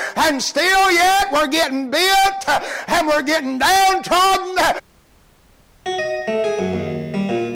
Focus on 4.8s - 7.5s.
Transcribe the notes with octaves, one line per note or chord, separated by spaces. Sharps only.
F#4
D#5
A3
G#4
F#2
D#2
G3
A#2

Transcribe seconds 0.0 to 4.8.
and still yet we're getting bit, and we're getting downtrodden,